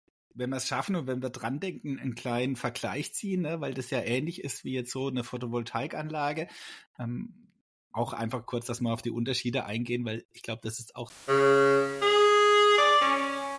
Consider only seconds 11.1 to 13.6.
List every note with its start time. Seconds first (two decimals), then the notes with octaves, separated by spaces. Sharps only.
11.29 C#3
12.02 G#4
12.78 D5
13.01 C#4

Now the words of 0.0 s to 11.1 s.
wenn wir es schaffen und wenn wir dran denken, einen kleinen Vergleich ziehen, ne, weil das ja ähnlich ist wie jetzt so eine Photovoltaikanlage. Ähm, auch einfach kurz, dass wir auf die Unterschiede eingehen, weil ich glaube, das ist auch